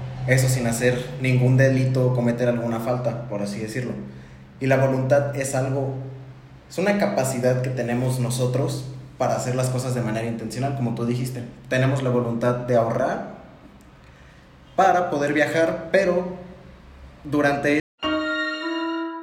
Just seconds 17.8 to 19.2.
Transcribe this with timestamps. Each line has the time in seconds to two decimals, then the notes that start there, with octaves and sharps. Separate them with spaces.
18.03 D#4 C#6 F6 A#6 F7
18.63 E4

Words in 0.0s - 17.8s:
eso sin hacer ningún delito o cometer alguna falta, por así decirlo. Y la voluntad es algo, es una capacidad que tenemos nosotros para hacer las cosas de manera intencional, como tú dijiste. Tenemos la voluntad de ahorrar para poder viajar, pero durante